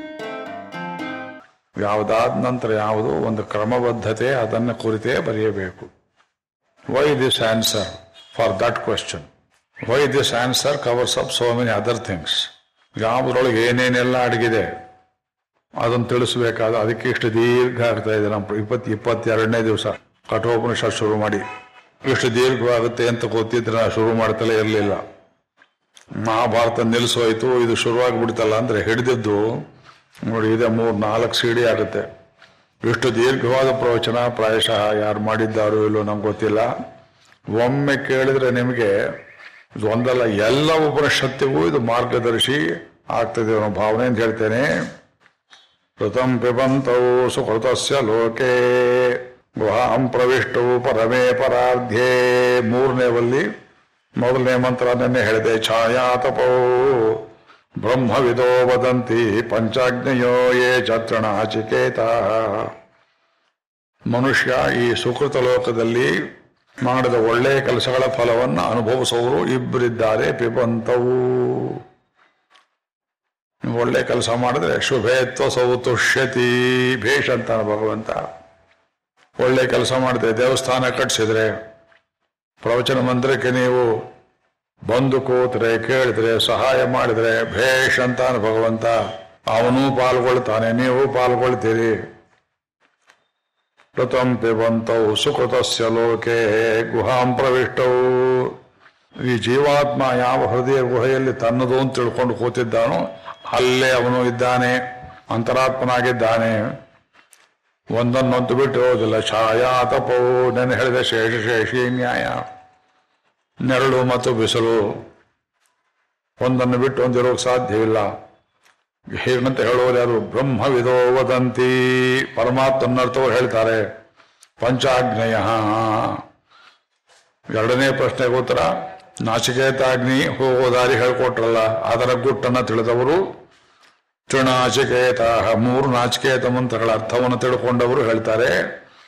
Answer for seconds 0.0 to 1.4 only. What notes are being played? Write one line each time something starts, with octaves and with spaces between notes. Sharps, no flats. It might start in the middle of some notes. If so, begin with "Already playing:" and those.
Already playing: D#4
A3 C4
G2
F3 C4
A2 C4 D#4